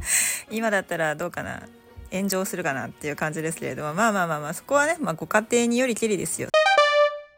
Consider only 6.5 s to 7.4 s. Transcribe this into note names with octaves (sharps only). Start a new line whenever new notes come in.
D#5
G5
D5